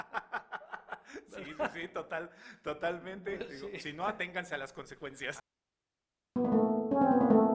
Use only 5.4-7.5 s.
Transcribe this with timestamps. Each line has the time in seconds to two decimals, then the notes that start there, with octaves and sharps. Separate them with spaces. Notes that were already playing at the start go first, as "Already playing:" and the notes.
6.36 B3
6.45 A#3
6.52 A3
6.91 C#4
7.01 C4
7.11 B3
7.21 A#3
7.30 A3